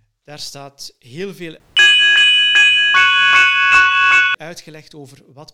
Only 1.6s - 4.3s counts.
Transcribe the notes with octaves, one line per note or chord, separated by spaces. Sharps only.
G#6 D#7 F#7
G#6 D#7 F#7
G#6 D#7 F#7
C#6 F#6 C#7 E7
C#6 F#6 C#7 E7
C#6 F#6 C#7 E7
C#6 F#6 C#7 E7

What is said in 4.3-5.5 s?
uitgelegd over wat